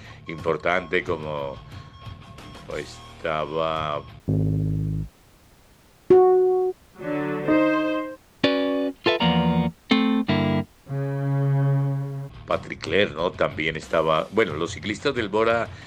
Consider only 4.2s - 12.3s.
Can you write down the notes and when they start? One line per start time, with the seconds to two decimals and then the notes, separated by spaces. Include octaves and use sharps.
4.28 G#1
6.10 F#4
6.98 D3 F#3
7.48 D#4 C5
8.44 C#4 F#4 B4 D5
9.06 F4 A4 B4 E5
9.20 E2 F3 A#3 B3 D5 A#5
9.91 A3 C4 A4
10.28 G2 D3 A#3 E4
10.88 C#3